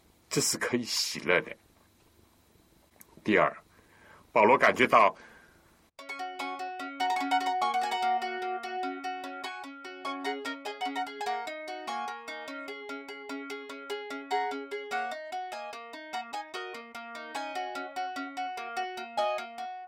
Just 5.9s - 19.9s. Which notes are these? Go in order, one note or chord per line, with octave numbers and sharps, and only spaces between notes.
C#4
G#5 C#6
F#4
C#4 G#5 C#6
F#4
C#4
F#4 F#5 A#5
A#5
G#5 C#6
C#4
F#5 A#5
F#4 C#6
F#5 A#5
A#3 G#5 C#6
F#5
F#4 G#5
F#5 A#5
A#3
F#4
A#3
F#4
C#4
F#4
C#4
F#4 G#5 C#6
C#4
F#4
C#4 G#5 C#6
G#4 F#5 A#5
C#4 A#4 D#5
G#4 D#5 G#5
F#5 A#5
C#4
F#5 A#5
G#4
G#5
A#3 F#5 A#5
D#4
F#4
A#3 G#5 C#6
A#3
D#4
C#4
G#4
C#4
G#4
C#4
G#4
C#4
G#4
C#4
G#4 F#5 A#5
C#4
G#4
A#3 C#5 F#5
D#4
F#4
A#3 D#5 G#5
A#3
D#4
A#3 F#5 A#5
D#4 D#5 G#5
F#4 A#4 D#5
A#3
A#3
D#4
C#4 D#5 G#5
F#4
C#4
F#4
C#4
F#4
A#3
F#4
A#3
F#4 D#5 G#5
A#3
F#4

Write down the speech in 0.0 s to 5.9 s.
这是可以喜乐的。第二，保罗感觉到